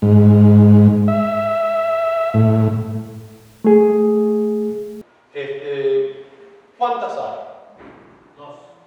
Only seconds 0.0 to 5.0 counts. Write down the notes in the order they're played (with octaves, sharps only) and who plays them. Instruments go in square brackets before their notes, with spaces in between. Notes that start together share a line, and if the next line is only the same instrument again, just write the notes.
[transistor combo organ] G#2
E5
A2
[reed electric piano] A3 G#4